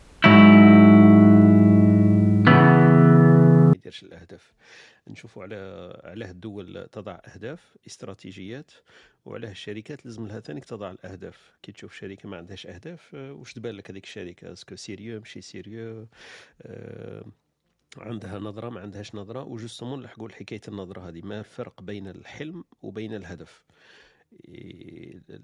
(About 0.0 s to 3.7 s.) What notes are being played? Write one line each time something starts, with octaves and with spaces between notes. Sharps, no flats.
G#2 F#3 E4
C#3 E3 B3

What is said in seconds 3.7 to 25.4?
يديرش الأهداف. نشوفوا على علاه الدول تضع أهداف استراتيجيات وعلاه الشركات لازم لها ثاني تضع الأهداف. كي تشوف شركه ما عندهاش أهداف آه، واش تبان لك هذيك الشركة؟ est-ce que sérieux ماشي sérieux آه، عندها نظرة ما عندهاش نظرة وجوستومون نلحقوا حكاية النظرة هذه. ما الفرق بين الحلم وبين الهدف؟ إيه،